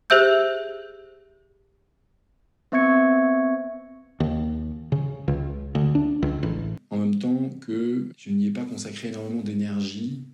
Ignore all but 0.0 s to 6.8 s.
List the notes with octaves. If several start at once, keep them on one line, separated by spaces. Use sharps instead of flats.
G4 G#4 C5 E5 E6 G6
B3 C4 E5 C#6 G#6 C#7
D#2
C#3
C#2
D2
D4
C#2
A1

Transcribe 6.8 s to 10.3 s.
En même temps que je n'y ai pas consacré énormément d'énergie.